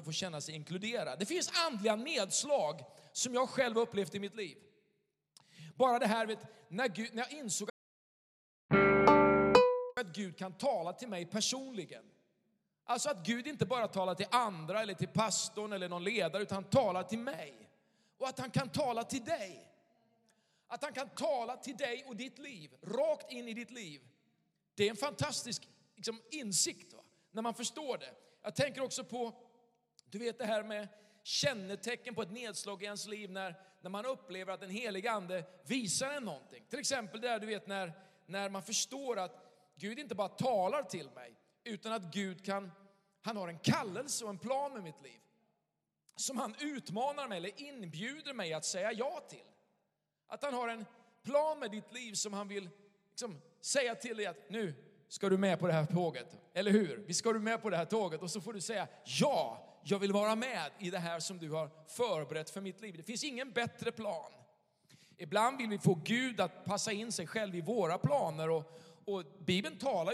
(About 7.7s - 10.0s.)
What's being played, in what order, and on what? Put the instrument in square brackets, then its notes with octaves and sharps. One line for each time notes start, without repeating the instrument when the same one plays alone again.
[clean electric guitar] D2 G3
[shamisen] D4
B4